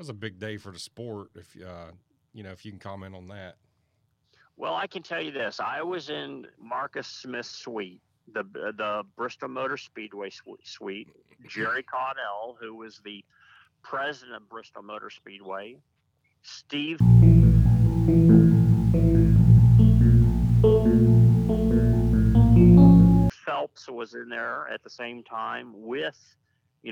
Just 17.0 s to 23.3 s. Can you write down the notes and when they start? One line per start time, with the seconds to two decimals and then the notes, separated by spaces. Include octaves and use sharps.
17.01 A#1
17.22 E3
17.43 A2
17.66 A#1
17.86 A#1
18.08 E3
18.29 A2
18.51 A#1
18.72 A#1
18.94 E3
19.15 A2
19.36 A#1
19.58 A#1
19.79 A3
20.01 A#2
20.22 A#1
20.43 A#1
20.64 A3
20.85 A#2
21.07 A#1
21.29 A#1
21.49 A3
21.71 A#2
21.93 A#1
22.13 A2
22.35 A#3
22.56 F3
22.77 C#4
23.00 A2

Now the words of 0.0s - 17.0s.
was a big day for the sport. If uh, you know, if you can comment on that. Well, I can tell you this: I was in Marcus Smith's suite, the the Bristol Motor Speedway suite. Jerry Caldwell, who was the president of Bristol Motor Speedway, Steve